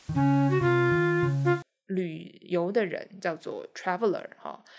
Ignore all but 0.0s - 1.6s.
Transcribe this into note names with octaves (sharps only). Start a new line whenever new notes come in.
D#3
C#3 C#4
F#4
C3 F4
D#3
C#3
F4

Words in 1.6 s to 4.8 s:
旅游的人叫做 traveler 哈，